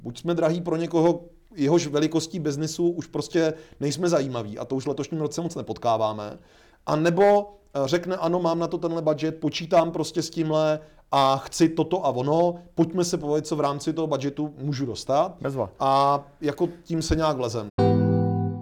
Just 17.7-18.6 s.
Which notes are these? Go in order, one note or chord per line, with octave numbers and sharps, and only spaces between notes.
G#2 E3 B3 G4 B4 F#5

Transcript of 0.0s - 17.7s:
Buď jsme drahý pro někoho, jehož velikostí biznisu už prostě nejsme zajímaví a to už letošním roce moc nepotkáváme. A nebo eh, řekne, ano, mám na to tenhle budget, počítám prostě s tímhle a chci toto a ono, pojďme se povědět, co v rámci toho budgetu můžu dostat. Bezva. A jako tím se nějak vlezem.